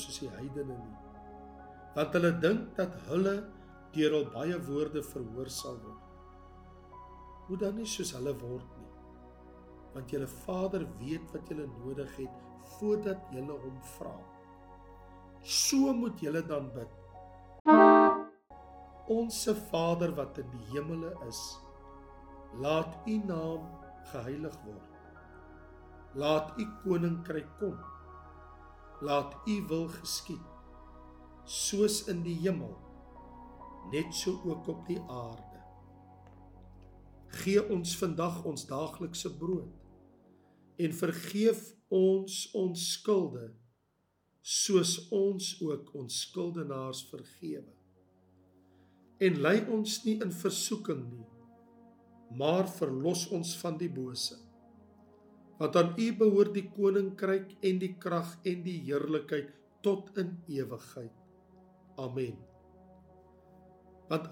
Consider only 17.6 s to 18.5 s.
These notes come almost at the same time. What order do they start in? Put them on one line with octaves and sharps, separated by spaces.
D#4 A3 G4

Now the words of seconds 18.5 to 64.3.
Onse Vader wat in die hemele is, Laat U naam geheilig word. Laat U koninkryk kom. Laat U wil geskied soos in die hemel net so ook op die aarde. Gee ons vandag ons daaglikse brood en vergeef ons ons skulde soos ons ook ons skuldenaars vergewe. En lei ons nie in versoeking nie, maar verlos ons van die bose. Want aan U behoort die koninkryk en die krag en die heerlikheid tot in ewigheid. Amen. Want